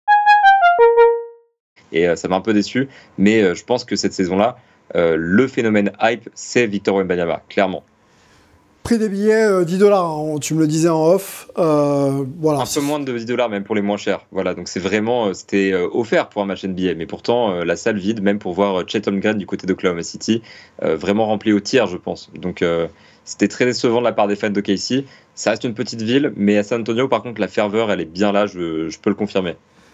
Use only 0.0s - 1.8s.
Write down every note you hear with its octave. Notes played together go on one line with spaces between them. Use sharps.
G#5
G#5
G5
F5
A#4
A#4